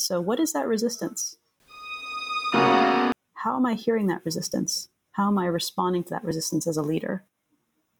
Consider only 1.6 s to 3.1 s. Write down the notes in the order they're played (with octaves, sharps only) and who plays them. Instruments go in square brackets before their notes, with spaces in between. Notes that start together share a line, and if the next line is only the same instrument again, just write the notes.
[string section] D#6
[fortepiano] C#3 C#4 F#4 [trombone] A#3 [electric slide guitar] B3 A4 F#5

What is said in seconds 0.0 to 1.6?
So, what is that resistance?